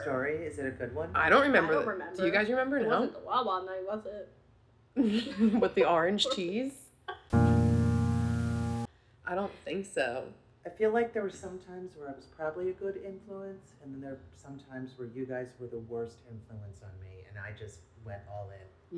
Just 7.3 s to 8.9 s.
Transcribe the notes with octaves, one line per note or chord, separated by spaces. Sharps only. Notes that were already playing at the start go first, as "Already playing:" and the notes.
F2 A#2 D#3 A3 D4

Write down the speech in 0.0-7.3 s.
story? Is it a good one? I don't remember. I don't the- remember. Do you guys remember? It No. wasn't the Wawa night, was it? With the orange cheese?